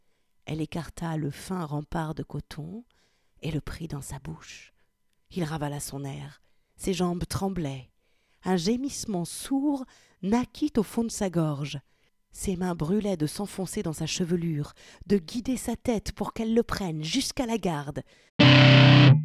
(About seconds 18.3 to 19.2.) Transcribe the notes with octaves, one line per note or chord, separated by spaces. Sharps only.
C3 D4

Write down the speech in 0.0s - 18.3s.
Elle écarta le fin rempart de coton et le prit dans sa bouche. Il ravala son air. Ses jambes tremblaient. Un gémissement sourd naquit au fond de sa gorge. Ses mains brûlaient de s'enfoncer dans sa chevelure, de guider sa tête pour qu'elle le prenne jusqu'à la garde.